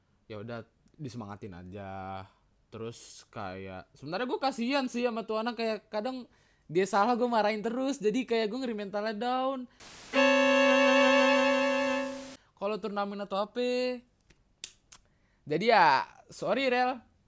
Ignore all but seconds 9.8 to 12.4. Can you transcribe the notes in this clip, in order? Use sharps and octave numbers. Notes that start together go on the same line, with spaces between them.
C4 C#5 A5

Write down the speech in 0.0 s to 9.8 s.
ya udah disemangatin aja. Terus kayak sebenarnya gue kasihan sih sama tuh anak kayak kadang dia salah gue marahin terus. Jadi kayak gue ngeri mentalnya down.